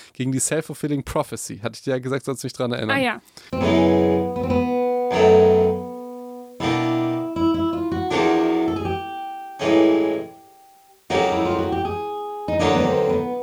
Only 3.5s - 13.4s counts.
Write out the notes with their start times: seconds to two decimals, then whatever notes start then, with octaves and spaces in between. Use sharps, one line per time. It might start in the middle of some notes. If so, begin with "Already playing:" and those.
3.53 C4
3.61 F#2 C#3 E3 G#3 B3
4.36 B3
4.43 C4
4.50 B3
5.11 F#2 D#3 F#3 A3
6.60 B2 G3 A#3 D4 E4
7.36 E4
7.54 E4
7.73 F4
7.92 F#4
8.11 E2 C3 F3 A#3 D4 F#4
8.68 A4
8.76 G#4
8.85 G4
9.60 A1 G2 E3 G#3 C#4
11.10 F2 C#3 F#3 A#3 D#4 G4
11.32 E4
11.45 F4
11.59 F#4
11.72 G4
11.85 G#4
12.48 D#4
12.59 D#2 D3 F#3 A#3 D4 D#4
12.75 B3
12.84 C4
13.09 B3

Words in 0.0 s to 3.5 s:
gegen die Self-Fulfilling Prophecy. Hatte ich dir ja gesagt, sollst du mich dran erinnern. Ah ja.